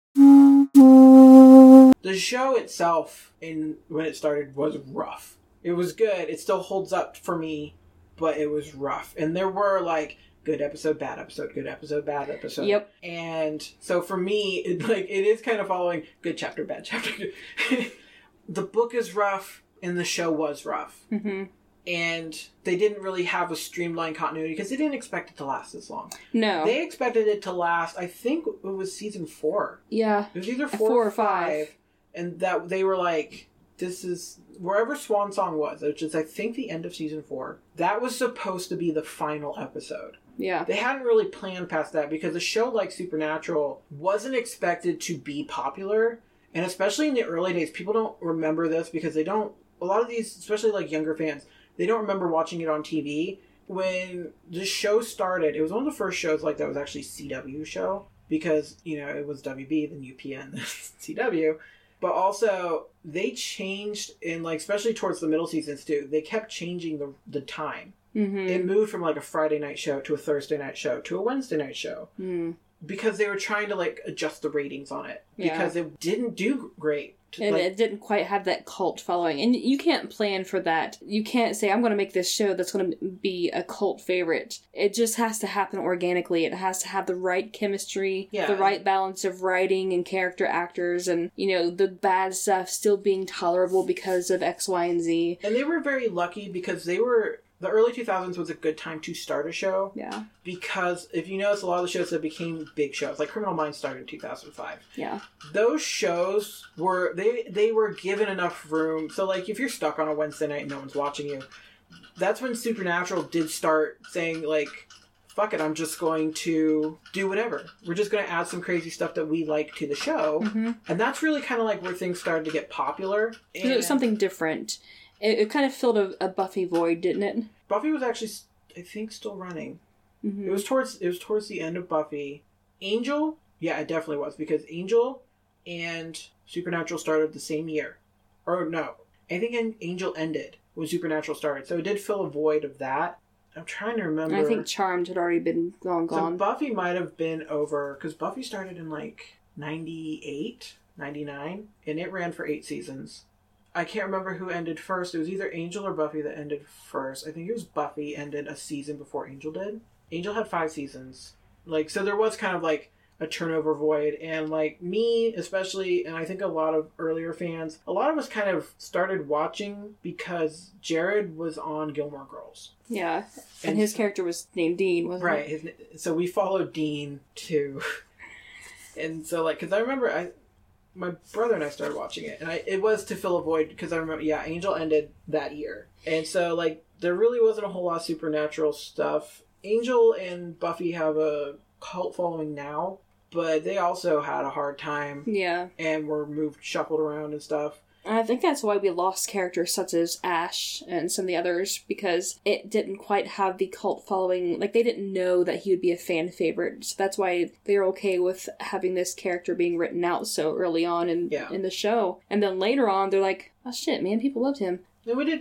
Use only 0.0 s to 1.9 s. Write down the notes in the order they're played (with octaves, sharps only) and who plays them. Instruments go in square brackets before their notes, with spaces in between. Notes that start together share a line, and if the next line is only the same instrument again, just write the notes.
[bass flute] C#4
C#4
C4